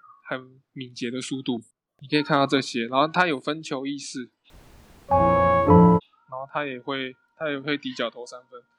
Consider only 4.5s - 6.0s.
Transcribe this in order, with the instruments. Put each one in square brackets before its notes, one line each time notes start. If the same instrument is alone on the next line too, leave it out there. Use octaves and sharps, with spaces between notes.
[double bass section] A#1 F2 E3 [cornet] C#5 [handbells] G#5
[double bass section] F2 A2 [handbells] D4 A4 B5